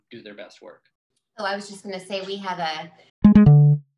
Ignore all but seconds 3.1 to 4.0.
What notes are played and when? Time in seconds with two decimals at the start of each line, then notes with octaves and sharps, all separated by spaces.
3.24 G#3
3.35 G#3
3.46 D3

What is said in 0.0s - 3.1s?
do their best work. Oh, I was just going to say we have a